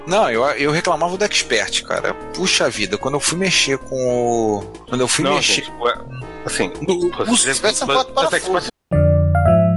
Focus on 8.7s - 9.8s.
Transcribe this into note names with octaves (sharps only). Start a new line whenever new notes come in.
F2 D3 F3 D5
F5
G#2 F3 E5